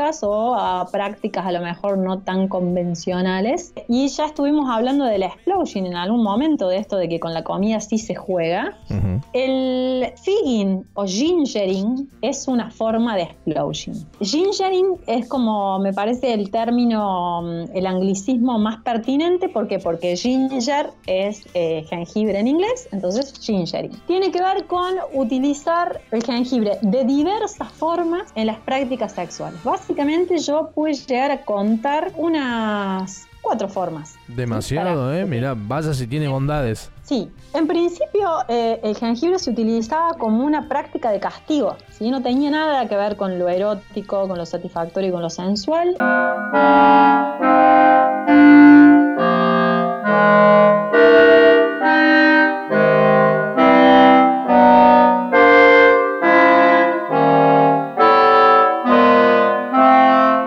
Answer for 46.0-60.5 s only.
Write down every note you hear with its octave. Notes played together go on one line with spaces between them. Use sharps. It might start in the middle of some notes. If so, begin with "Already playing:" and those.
Already playing: F3 G#3 B3
D3 G3 A#3 C#4
F3 G#3 C4 D#4
F3 A#3 D4
C3 F3 A#3
A2 E3 G#3
E3 A3 D4 G4 A#4
G3 C4 D#4
C3 D#3 G#3
E3 G3 C4
B2 F#3 B3 D4
A#3 D4 G4 C5
F3 G#3 C#4 E4
C3 D#3 G3 A#3 C#4
G3 B3 E4 A4 C#5
A#2 F3 G#3 B3
F3 A3 C4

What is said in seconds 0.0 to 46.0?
o a prácticas a lo mejor no tan convencionales. Y ya estuvimos hablando de la explosion en algún momento, de esto de que con la comida sí se juega. El figging o gingering es una forma de explosion. Gingering es como, me parece, el término, mm, el anglicismo más pertinente. ¿Por qué? Porque ginger es eh, jengibre en inglés, entonces gingering. Tiene que ver con utilizar el jengibre de diversas formas en las prácticas sexuales. Básicamente yo puedo llegar a contar unas cuatro formas. Demasiado, ¿eh? Mira, vaya si tiene bondades. Sí, en principio eh, el jengibre se utilizaba como una práctica de castigo, ¿sí? no tenía nada que ver con lo erótico, con lo satisfactorio y con lo sensual.